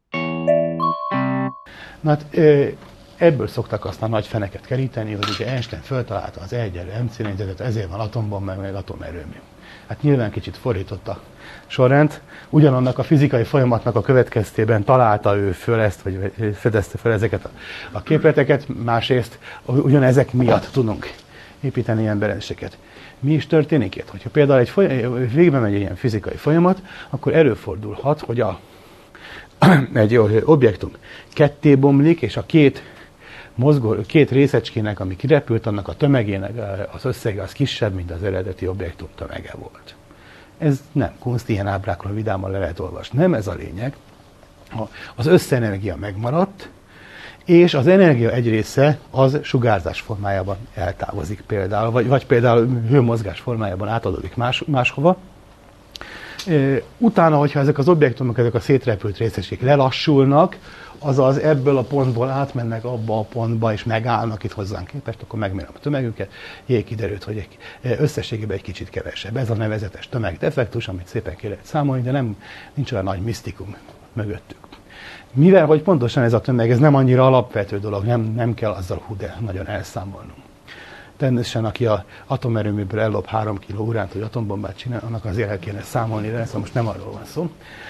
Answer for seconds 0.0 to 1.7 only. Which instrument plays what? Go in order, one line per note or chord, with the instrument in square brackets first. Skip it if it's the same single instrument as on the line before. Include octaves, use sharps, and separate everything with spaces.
[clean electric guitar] E2 C#5
[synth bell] D5 E5
C6 C#6
[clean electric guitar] C3 G3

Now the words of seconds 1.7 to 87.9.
Na hát ebből szoktak aztán nagy feneket keríteni, hogy ugye Einstein föltalálta az egyenlő MC négyzetet, ezért van atombomba, meg, meg atomerőmű. Hát nyilván kicsit fordított a sorrend. Ugyanannak a fizikai folyamatnak a következtében találta ő föl ezt, vagy fedezte fel ezeket a, a képleteket, másrészt ugyanezek miatt tudunk építeni ilyen berendezéseket. Mi is történik itt? Hogyha például egy folyam, végbe megy egy ilyen fizikai folyamat, akkor előfordulhat, hogy a, egy objektum ketté bomlik, és a két mozgó, két részecskének, ami kirepült, annak a tömegének az összege az kisebb, mint az eredeti objektum tömege volt. Ez nem kunst, ilyen ábrákról vidáman le lehet olvasni. Nem ez a lényeg. Az összenergia megmaradt, és az energia egy része az sugárzás formájában eltávozik például, vagy, vagy például hőmozgás formájában átadódik más, máshova. Utána, hogyha ezek az objektumok, ezek a szétrepült részecskék lelassulnak, azaz ebből a pontból átmennek abba a pontba, és megállnak itt hozzánk képest, akkor megmérem a tömegüket, jé, kiderült, hogy egy, összességében egy kicsit kevesebb. Ez a nevezetes tömegdefektus, amit szépen ki lehet számolni, de nem, nincs olyan nagy misztikum mögöttük. Mivel, hogy pontosan ez a tömeg, ez nem annyira alapvető dolog, nem, nem kell azzal hú, de nagyon elszámolnunk. Természetesen, aki a atomerőműből ellob 3 kg uránt, hogy atombombát csinál, annak azért el kéne számolni, de szóval most nem arról van szó.